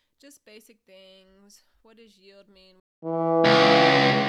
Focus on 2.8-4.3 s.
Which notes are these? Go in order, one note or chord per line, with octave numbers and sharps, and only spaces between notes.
E3
C#2